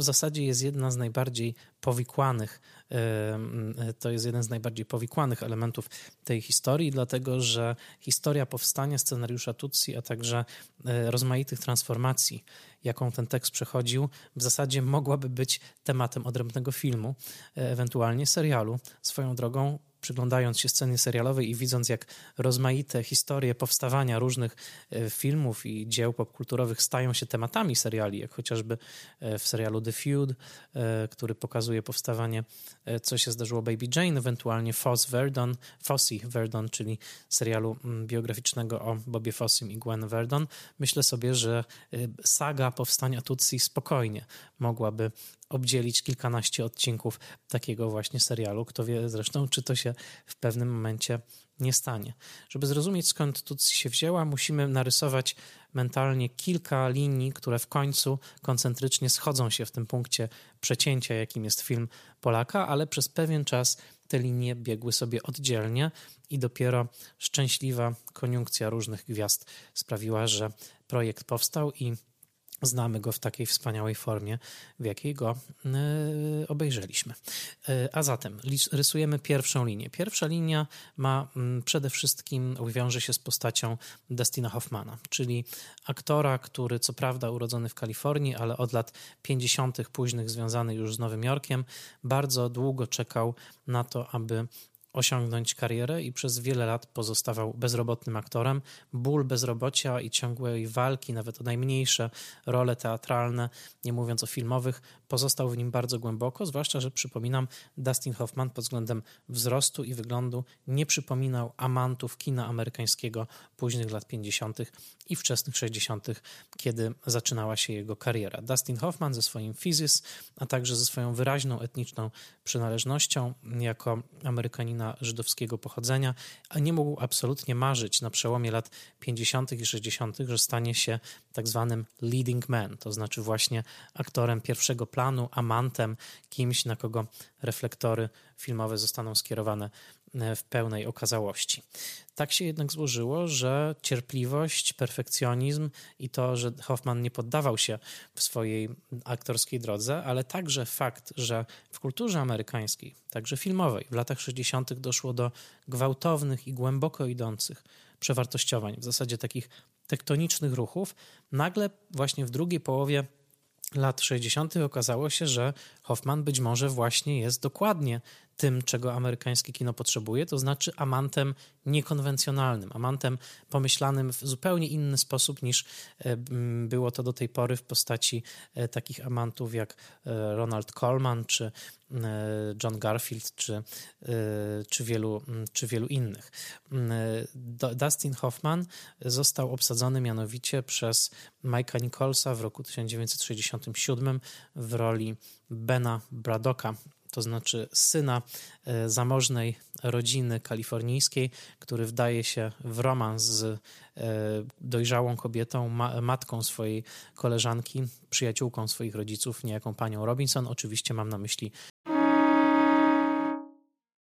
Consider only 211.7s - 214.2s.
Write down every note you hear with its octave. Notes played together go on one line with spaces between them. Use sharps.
C#4 D#4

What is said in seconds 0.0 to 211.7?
zasadzie jest jedna z najbardziej powikłanych, to jest jeden z najbardziej powikłanych elementów tej historii, dlatego że historia powstania scenariusza Tutsi, a także e, rozmaitych transformacji, jaką ten tekst przechodził, w zasadzie mogłaby być tematem odrębnego filmu, e, ewentualnie serialu. Swoją drogą przyglądając się scenie serialowej i widząc, jak rozmaite historie powstawania różnych e, filmów i dzieł popkulturowych stają się tematami seriali, jak chociażby e, w serialu The Feud, e, który pokazuje powstawanie, co się zdarzyło Baby Jane, ewentualnie Foss Verdon, Fossey Verdon, czyli serialu mm, biograficznego o Bobie Fossim i Gwen Verdon. Myślę sobie, że saga powstania Tutsi spokojnie mogłaby obdzielić kilkanaście odcinków takiego właśnie serialu. Kto wie zresztą, czy to się w pewnym momencie nie stanie. Żeby zrozumieć skąd Tutsi się wzięła, musimy narysować mentalnie kilka linii, które w końcu koncentrycznie schodzą się w tym punkcie przecięcia, jakim jest film Polaka, ale przez pewien czas te linie biegły sobie oddzielnie i dopiero szczęśliwa koniunkcja różnych gwiazd sprawiła, że projekt powstał i znamy go w takiej wspaniałej formie, w jakiej go y, obejrzeliśmy. Y, a zatem rysujemy pierwszą linię. Pierwsza linia ma y, przede wszystkim, wiąże się z postacią Dustina Hoffmana, czyli aktora, który co prawda urodzony w Kalifornii, ale od lat 50. późnych związany już z Nowym Jorkiem, bardzo długo czekał na to, aby osiągnąć karierę i przez wiele lat pozostawał bezrobotnym aktorem. Ból bezrobocia i ciągłej walki, nawet o najmniejsze role teatralne, nie mówiąc o filmowych, pozostał w nim bardzo głęboko, zwłaszcza, że przypominam, Dustin Hoffman pod względem wzrostu i wyglądu nie przypominał amantów kina amerykańskiego późnych lat 50. i wczesnych 60., kiedy zaczynała się jego kariera. Dustin Hoffman ze swoim fizys, a także ze swoją wyraźną etniczną przynależnością jako Amerykanina żydowskiego pochodzenia, a nie mógł absolutnie marzyć na przełomie lat 50. i 60., że stanie się tak zwanym leading man, to znaczy właśnie aktorem pierwszego planu, amantem, kimś, na kogo reflektory filmowe zostaną skierowane w pełnej okazałości. Tak się jednak złożyło, że cierpliwość, perfekcjonizm i to, że Hoffman nie poddawał się w swojej aktorskiej drodze, ale także fakt, że w kulturze amerykańskiej, także filmowej, w latach 60. doszło do gwałtownych i głęboko idących przewartościowań, w zasadzie takich tektonicznych ruchów, nagle właśnie w drugiej połowie lat 60. okazało się, że Hoffman być może właśnie jest dokładnie tym, czego amerykańskie kino potrzebuje, to znaczy amantem niekonwencjonalnym, amantem pomyślanym w zupełnie inny sposób niż e, było to do tej pory w postaci e, takich amantów jak e, Ronald Coleman czy John Garfield czy, czy, wielu, czy wielu innych. Dustin Hoffman został obsadzony mianowicie przez Mike'a Nicholsa w roku 1967 w roli Bena Bradoka to znaczy syna e, zamożnej rodziny kalifornijskiej, który wdaje się w romans z e, dojrzałą kobietą, matką swojej koleżanki, przyjaciółką swoich rodziców, niejaką panią Robinson. Oczywiście mam na myśli